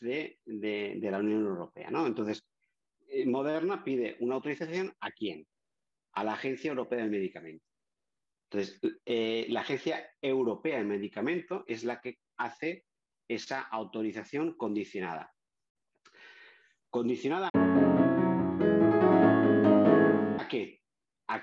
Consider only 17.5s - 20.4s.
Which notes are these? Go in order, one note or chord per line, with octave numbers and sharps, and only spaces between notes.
F#2 A3 C#4
C#3 F#3 C4 D#4
C3 C#4 E4
F#3
F#2
E3 G#3
A2 E4 G#4
E4 G#4
F#3 D#4 F#4
C#4 E4
A2 A3 C#4
G#3 C4
G#2 C4 D#4
E3 G#3 A3 C#4
G#2